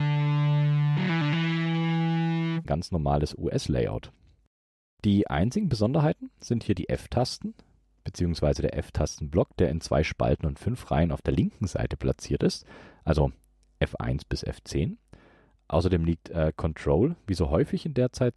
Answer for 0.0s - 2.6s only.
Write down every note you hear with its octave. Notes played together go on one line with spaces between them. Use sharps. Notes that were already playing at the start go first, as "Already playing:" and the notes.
Already playing: D3
F#3
E3
D3
E3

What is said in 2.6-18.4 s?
ganz normales US-Layout. Die einzigen Besonderheiten sind hier die F-Tasten, beziehungsweise der F-Tastenblock, der in zwei Spalten und fünf Reihen auf der linken Seite platziert ist, also F1 bis F10. Außerdem liegt äh, Control, wie so häufig in der Zeit,